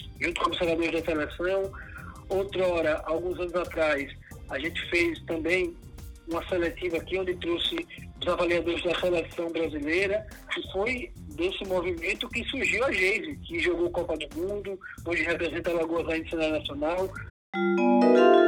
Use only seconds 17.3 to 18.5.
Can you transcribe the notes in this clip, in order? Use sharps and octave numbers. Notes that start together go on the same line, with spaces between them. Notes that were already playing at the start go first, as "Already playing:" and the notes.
G3 F4
B3 D5 G#5
D#4 F#4 A#4 B4 D#5 E5
F4 G4 A4 E5 F5 C6
F4 A4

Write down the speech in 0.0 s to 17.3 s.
junto com os senadores da seleção. Outrora, alguns anos atrás, a gente fez também uma seletiva aqui, onde trouxe os avaliadores da seleção brasileira, e foi desse movimento que surgiu a Geise, que jogou Copa do Mundo, hoje representa a no cenário nacional,